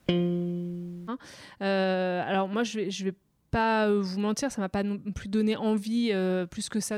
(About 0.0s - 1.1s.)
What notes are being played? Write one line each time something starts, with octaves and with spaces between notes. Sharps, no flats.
F3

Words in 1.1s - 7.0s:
Hein. Euh, alors moi, je vais, je vais pas euh, vous mentir, ça m'a pas non plus donné envie euh, plus que ça